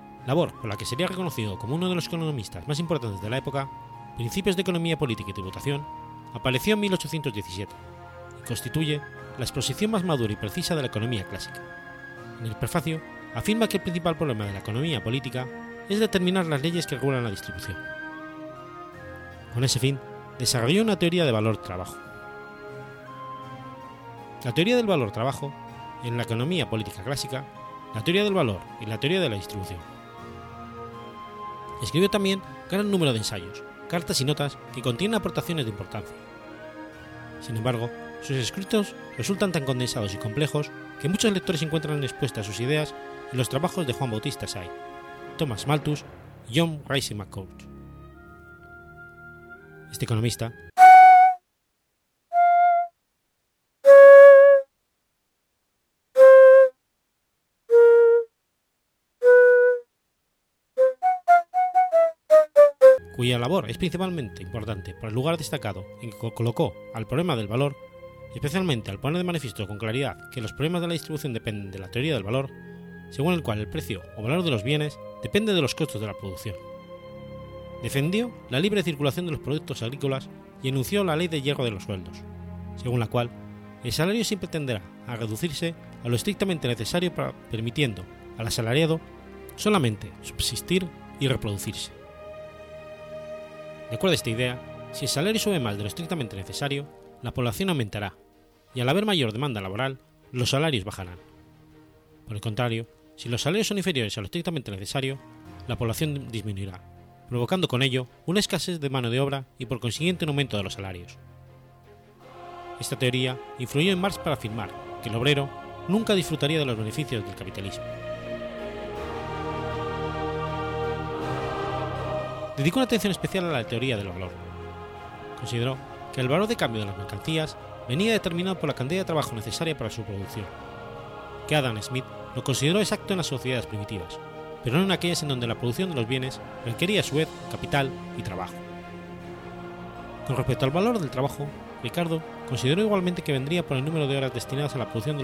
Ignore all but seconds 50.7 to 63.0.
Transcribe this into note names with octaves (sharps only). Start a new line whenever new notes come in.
F#5
F5
C#5
C5
A#4
B4
C5
F#5
F5
F#5
F#5
E5
D#5
D5
C5